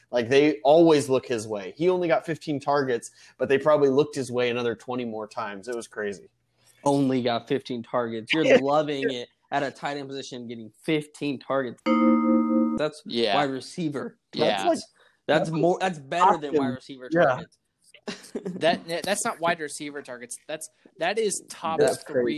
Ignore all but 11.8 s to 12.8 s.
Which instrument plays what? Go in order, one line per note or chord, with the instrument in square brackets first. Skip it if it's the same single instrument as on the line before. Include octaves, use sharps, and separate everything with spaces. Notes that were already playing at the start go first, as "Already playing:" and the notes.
[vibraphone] A#3 D#4 E4 C5